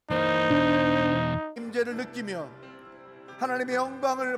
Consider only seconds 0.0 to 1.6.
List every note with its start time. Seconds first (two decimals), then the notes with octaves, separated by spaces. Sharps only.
0.11 E3 A#3 D#4 C5
0.50 E2 B2 D4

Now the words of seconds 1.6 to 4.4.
임재를 느끼며 하나님의 영광을